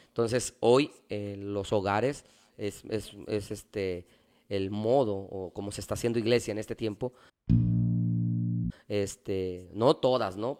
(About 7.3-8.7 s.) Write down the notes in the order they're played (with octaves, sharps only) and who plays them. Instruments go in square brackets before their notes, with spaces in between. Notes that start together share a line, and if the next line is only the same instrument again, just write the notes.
[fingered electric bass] A#1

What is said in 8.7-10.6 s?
este, no todas, ¿no?